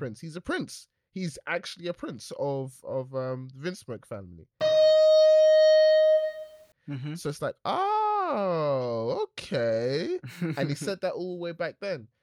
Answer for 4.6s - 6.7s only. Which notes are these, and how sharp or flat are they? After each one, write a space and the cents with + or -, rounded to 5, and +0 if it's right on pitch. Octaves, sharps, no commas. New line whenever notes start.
D#5 +5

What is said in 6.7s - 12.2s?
hmm So it's like, oh, okay. And he said that all the way back then.